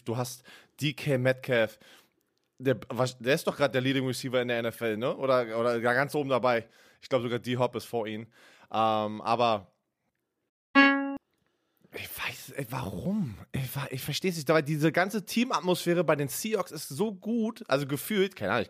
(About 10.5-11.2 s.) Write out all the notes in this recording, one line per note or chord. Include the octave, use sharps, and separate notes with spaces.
C#4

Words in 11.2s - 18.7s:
ich weiß, ey, warum? Ich, ich verstehe es nicht. Aber diese ganze Teamatmosphäre bei den Seahawks ist so gut, also gefühlt, keine Ahnung, ich